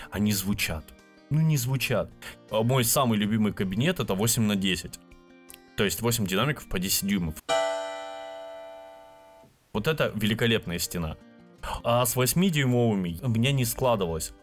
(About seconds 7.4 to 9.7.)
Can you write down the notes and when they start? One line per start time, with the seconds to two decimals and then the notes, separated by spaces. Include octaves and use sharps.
7.49 D4 B4 D5 E5 G5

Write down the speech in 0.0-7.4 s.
они звучат. Ну не звучат. А мой самый любимый кабинет это 8 на 10. То есть 8 динамиков по 10 дюймов.